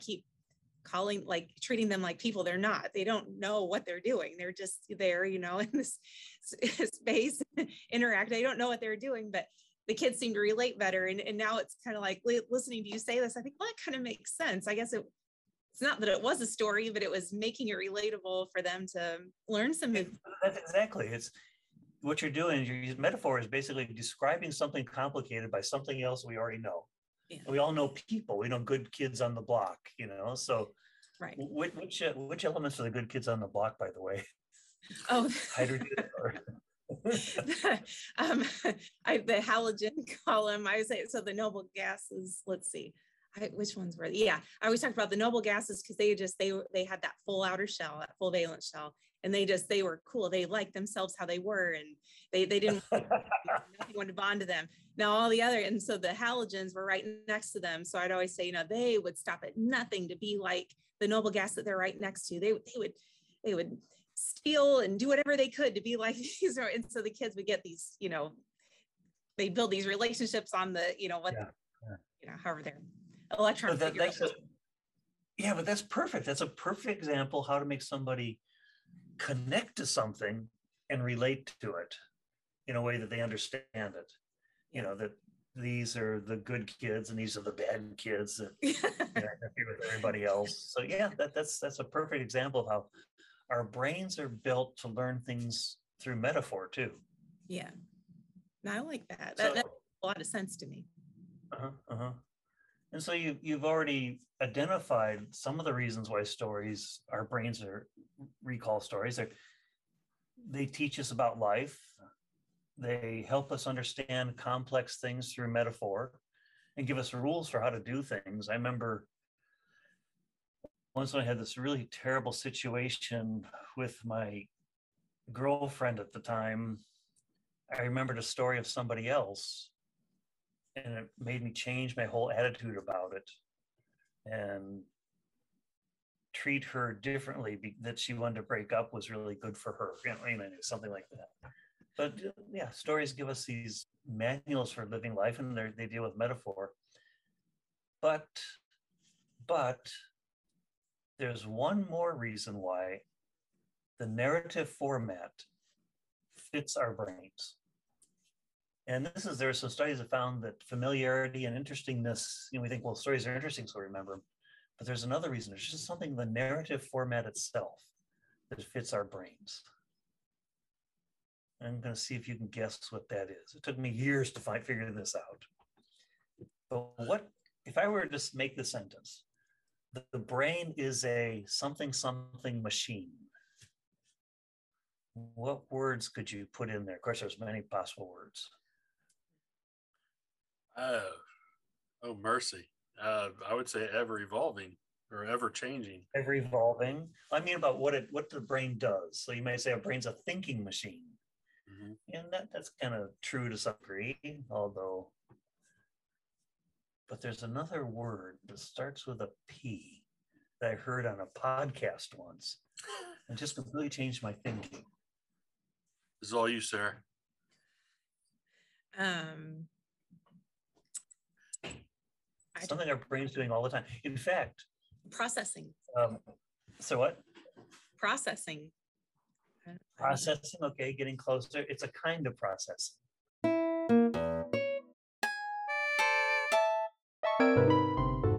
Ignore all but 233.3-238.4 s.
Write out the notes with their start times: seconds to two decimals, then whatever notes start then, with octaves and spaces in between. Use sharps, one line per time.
233.44 E4
233.89 A#3
234.14 E2
234.53 C#5
235.23 G#5
235.70 D5
235.99 A4 C5
236.52 E5 A5
237.23 D#5 E5 A5 C#6
237.40 C4 A#4 D5 E6 G#6 D7
237.56 G#2 C3 A#4 B4
237.68 D#4 B5
237.97 G1 C3 C6
238.23 F2 G#2 F#4 A4